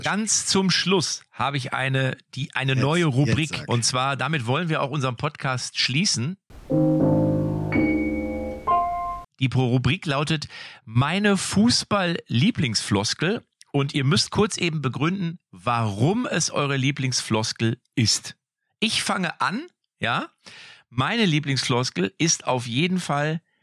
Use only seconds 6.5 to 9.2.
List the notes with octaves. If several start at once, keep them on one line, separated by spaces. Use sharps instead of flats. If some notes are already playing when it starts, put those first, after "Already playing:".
D#3 C4
G#1 D4
D2 D#4 C#7
F5 C6